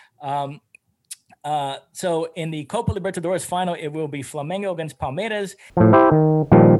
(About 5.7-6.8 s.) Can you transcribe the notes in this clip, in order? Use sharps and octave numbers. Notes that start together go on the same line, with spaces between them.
A2 F3
E4 G4 C5
D#3
A#2 D#3 F3 G3